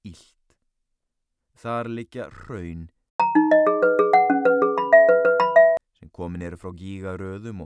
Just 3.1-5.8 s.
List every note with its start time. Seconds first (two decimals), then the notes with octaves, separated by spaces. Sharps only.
3.20 A#5
3.35 D#4
3.51 D#5
3.67 G#4
3.83 B4
3.99 G#4
4.13 F#5
4.30 C#4
4.45 B4
4.62 G#4
4.78 B5
4.93 E5
5.09 B4
5.25 B4
5.40 B5
5.56 E5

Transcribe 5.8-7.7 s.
sem komin eru frá gígaröðum